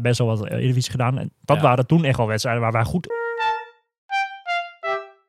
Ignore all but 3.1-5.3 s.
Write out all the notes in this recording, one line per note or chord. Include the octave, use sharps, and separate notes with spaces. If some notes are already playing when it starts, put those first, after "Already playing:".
Already playing: A#4
A5
G5
F5
G4 E5